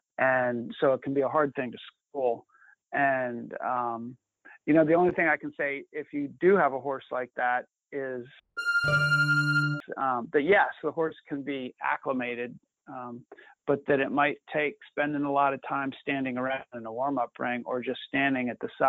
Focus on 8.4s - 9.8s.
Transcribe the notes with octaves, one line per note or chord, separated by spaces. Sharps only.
F6
D3 D5